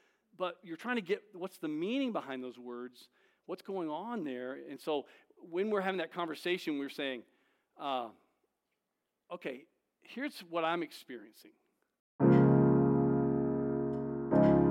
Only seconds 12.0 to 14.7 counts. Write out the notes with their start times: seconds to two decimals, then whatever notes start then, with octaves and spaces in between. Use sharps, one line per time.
12.20 C#2 C#3 F3 A#3
14.31 C#2 C#3 F3 G#3 D#4